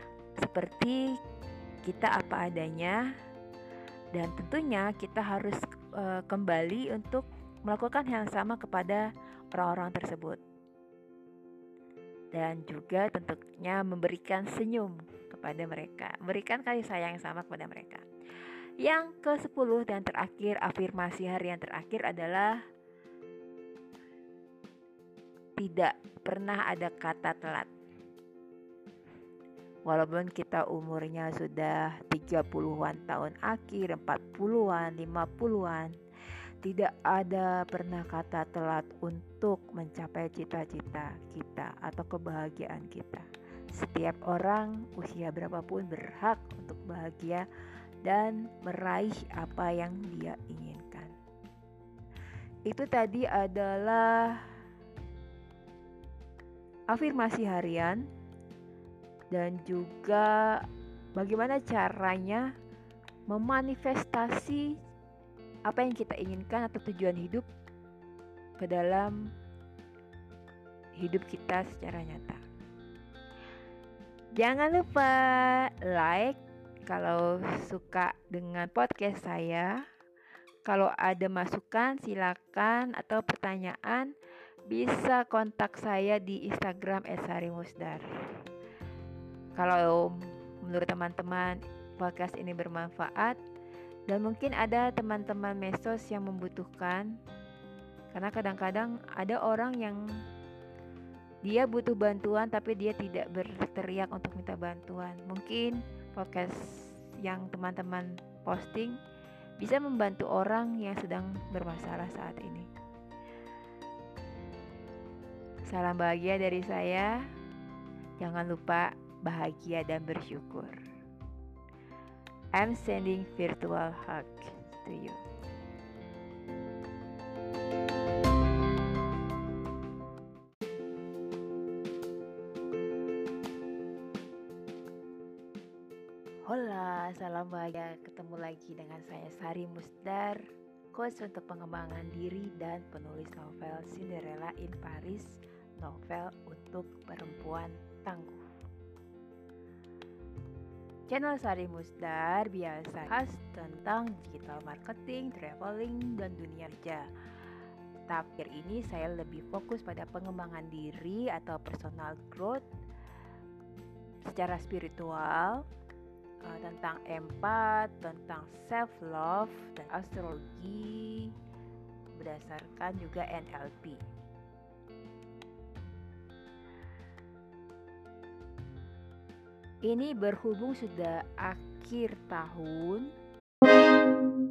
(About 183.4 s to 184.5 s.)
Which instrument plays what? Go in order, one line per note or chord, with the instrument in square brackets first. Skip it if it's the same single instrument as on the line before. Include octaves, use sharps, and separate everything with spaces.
[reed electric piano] C4 [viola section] D#4 G#4 C5 D#5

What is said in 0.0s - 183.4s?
seperti kita apa adanya dan tentunya kita harus uh, kembali untuk melakukan yang sama kepada orang-orang tersebut. Dan juga tentunya memberikan senyum kepada mereka, memberikan kasih sayang yang sama kepada mereka. Yang ke-10 dan terakhir, afirmasi hari yang terakhir adalah tidak pernah ada kata telat. Walaupun kita umurnya sudah 30-an tahun akhir, 40-an, 50-an, tidak ada pernah kata telat untuk mencapai cita-cita kita atau kebahagiaan kita. Setiap orang usia berapapun berhak untuk bahagia dan meraih apa yang dia inginkan. Itu tadi adalah afirmasi harian dan juga bagaimana caranya memanifestasi apa yang kita inginkan atau tujuan hidup ke dalam hidup kita secara nyata. Jangan lupa like kalau suka dengan podcast saya. Kalau ada masukan silakan atau pertanyaan bisa kontak saya di Instagram @sarimusdar. Kalau menurut teman-teman podcast ini bermanfaat, dan mungkin ada teman-teman mesos yang membutuhkan karena kadang-kadang ada orang yang dia butuh bantuan tapi dia tidak berteriak untuk minta bantuan. Mungkin podcast yang teman-teman posting bisa membantu orang yang sedang bermasalah saat ini. Salam bahagia dari saya. Jangan lupa bahagia dan bersyukur. I'm sending virtual hug to you. Hola, salam bahagia. Ketemu lagi dengan saya Sari Musdar, coach untuk pengembangan diri dan penulis novel Cinderella in Paris, novel untuk perempuan tangguh. Channel Sari Musdar biasa khas tentang digital marketing, traveling, dan dunia kerja. Tapi ini saya lebih fokus pada pengembangan diri atau personal growth secara spiritual, uh, tentang empat, tentang self love dan astrologi berdasarkan juga NLP. Ini berhubung sudah akhir tahun,